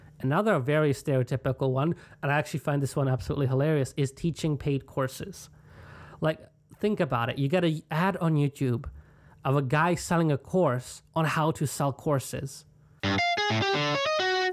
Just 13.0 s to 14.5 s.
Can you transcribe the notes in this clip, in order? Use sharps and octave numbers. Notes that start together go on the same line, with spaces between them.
G2
F5
G#4
A2
G4
D3
C#5
D#5
F#4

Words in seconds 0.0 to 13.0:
Another very stereotypical one, and I actually find this one absolutely hilarious, is teaching paid courses. Like, think about it. You get an ad on YouTube of a guy selling a course on how to sell courses.